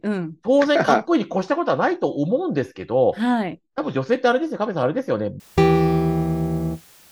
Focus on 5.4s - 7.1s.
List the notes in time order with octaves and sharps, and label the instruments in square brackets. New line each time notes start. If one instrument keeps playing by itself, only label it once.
[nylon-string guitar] D#2 E3 G4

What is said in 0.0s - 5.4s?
うん。当然かっこいいに越したことはないと思うんですけど、はい。多分女性ってあれですよ、亀さんあれですよね。